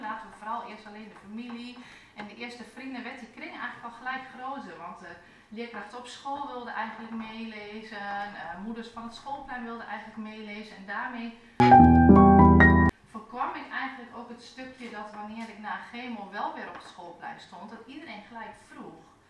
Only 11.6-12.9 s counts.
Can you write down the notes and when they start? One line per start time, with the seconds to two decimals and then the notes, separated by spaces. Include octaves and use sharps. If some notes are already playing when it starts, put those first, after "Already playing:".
Already playing: B2 G#5
11.71 G5
11.79 E2
12.09 G3
12.16 C#6
12.39 E2 B5
12.60 A#6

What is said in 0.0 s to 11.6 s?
Laten we vooral eerst alleen de familie en de eerste vrienden werd die kring eigenlijk al gelijk groter. Want de leerkrachten op school wilden eigenlijk meelezen, uh, moeders van het schoolplein wilden eigenlijk meelezen. En daarmee